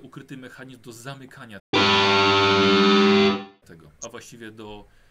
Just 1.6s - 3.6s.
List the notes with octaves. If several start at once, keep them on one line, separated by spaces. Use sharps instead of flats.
G4 B4